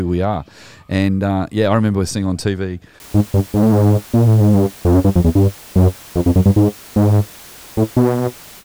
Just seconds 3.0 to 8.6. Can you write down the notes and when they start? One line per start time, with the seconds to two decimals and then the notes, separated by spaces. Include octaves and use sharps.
3.14 G#2
3.34 G2
3.54 G#2
3.63 A2
3.72 G#2
4.14 A#2
4.27 A2
4.40 G#2
4.54 G2
4.85 F2
4.95 F#2
5.04 G2
5.16 F2
5.24 E2
5.35 G2
5.76 F#2
6.16 F2
6.26 F2
6.36 F#2
6.46 G2
6.56 G#2
6.96 G#2
7.77 A2
7.97 B2